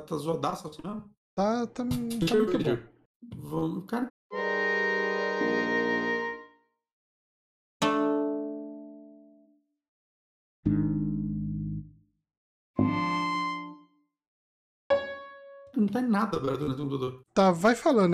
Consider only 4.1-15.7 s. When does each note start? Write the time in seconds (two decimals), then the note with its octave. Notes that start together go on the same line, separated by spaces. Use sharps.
4.33 G3 D#4 G#4 A#4 B4 C6
5.40 A#1
7.82 A3 D4
10.65 G#1 G#2 D#3 D4
12.79 G#1 F3 D4 C6
14.90 C#5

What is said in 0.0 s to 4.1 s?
tá zoadaço assim, não? Tá, tá, tá eu ver. Cara,